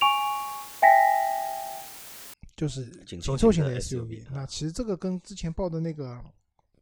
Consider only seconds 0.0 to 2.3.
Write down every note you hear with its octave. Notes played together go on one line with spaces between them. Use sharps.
G#5 C#6 D7 F7
E5 G5 G#5 A#6 B6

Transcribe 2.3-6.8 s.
就是紧凑型的 SUV，那其实这个跟之前报的那个